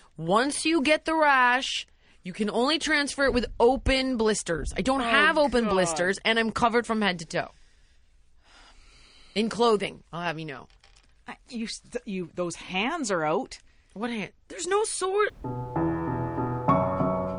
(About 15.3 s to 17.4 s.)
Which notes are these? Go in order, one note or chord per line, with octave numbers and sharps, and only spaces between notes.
B2
E2
B2
B2
F#2 C#6
F#2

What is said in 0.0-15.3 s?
Once you get the rash, you can only transfer it with open blisters. I don't oh, have open blisters, and I'm covered from head to toe. In clothing, I'll have you know. I- you, st- you, those hands are out. What hand? There's no sore.